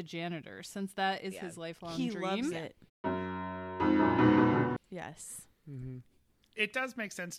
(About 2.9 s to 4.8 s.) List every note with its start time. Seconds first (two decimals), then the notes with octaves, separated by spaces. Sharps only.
3.04 F#2
3.80 F2 G#2
3.99 F#2 A#2
4.18 G#2 B2
4.36 G#2 B2
4.51 D3
4.55 B2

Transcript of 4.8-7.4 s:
Yes. It does make sense